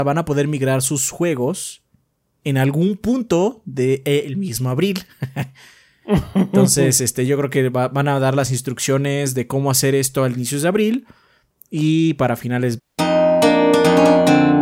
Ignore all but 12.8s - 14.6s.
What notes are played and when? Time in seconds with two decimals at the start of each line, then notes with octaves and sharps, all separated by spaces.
12.99 F2 D#4
13.42 A#3 D4
13.73 D4
13.85 F2 D#4
13.97 C#4
14.05 D4
14.27 D3 C4